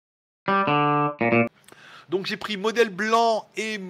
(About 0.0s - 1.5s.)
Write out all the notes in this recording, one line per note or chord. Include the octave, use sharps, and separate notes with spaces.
G3
D3
A#2
A#2